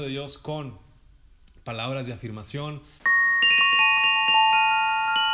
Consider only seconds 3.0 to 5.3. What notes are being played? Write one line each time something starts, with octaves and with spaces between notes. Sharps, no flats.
C#6 A#6
C#6
C#6 F7
D#7
C#6 F7
F7
A5 D#7
C#6
F7
A5
F7
A5
F6 D#7
F6
F6
F6
F#7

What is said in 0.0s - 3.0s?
de Dios con palabras de afirmación,